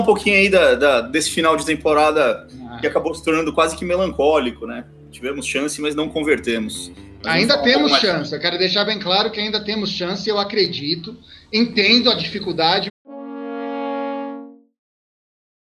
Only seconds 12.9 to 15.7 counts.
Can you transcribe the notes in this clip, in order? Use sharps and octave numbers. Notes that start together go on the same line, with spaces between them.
A#3 C#4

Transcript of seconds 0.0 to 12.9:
pouquinho aí da, da- desse final de temporada que acabou se tornando quase que melancólico, né? Tivemos chance, mas não convertemos. Mas Ainda temos mais- chance, eu quero deixar bem claro que ainda temos chance, eu acredito. Entendo a dificuldade,